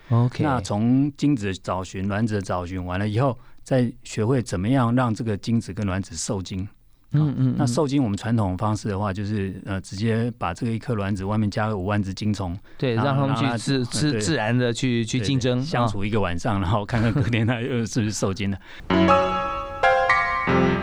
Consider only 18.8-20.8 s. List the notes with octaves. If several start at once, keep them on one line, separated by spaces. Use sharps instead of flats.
F#2 E4
C#5 G#5 D#6 E6
C5 F5 G5 F6 G#6
C6 D6 A#6 B6 C#7
F2 C3 G3